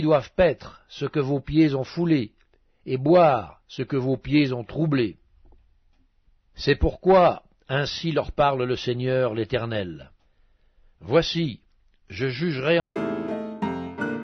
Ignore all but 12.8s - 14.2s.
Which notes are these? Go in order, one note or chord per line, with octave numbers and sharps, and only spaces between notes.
E2 G#2 C3 A3 E4 G#4
A3 D#5
F2 C3 A#5
A1 A#2 D3 A#3 F#6